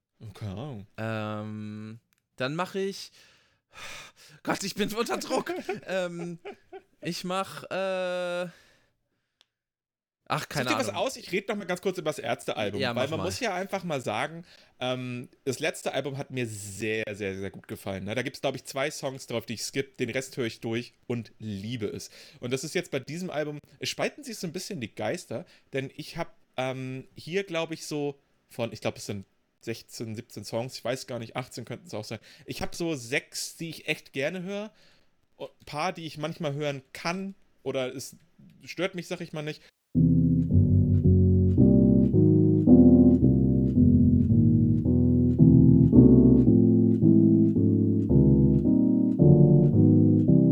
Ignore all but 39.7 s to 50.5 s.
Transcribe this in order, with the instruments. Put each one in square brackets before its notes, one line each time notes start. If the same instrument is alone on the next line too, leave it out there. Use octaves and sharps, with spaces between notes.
[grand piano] E2 C3 E3
G1 F#2 D3
F#1 F#2 C#3 F#3
C2 A#2 G3
G#2 D#3 F#3
E2 B2 G3 C4 F4
C2 A#2 G3 A#3
F#1 E2 B2 G#3
A#1 G#2 D#3
E1 E2 B2 F#3
E1 D2 C3 E3
C2 B2 F#3 A3 C#4
A2 F3 A3 C4
A2 E3 G#3 C4 E4
G#2 F3 A3 C#4
C#2 C3 D#3 G#3
A#2 G3 C4 D#4
F#1 F#2 D3 F3
G#2 D#3 F#3 B3
C3 E3 G3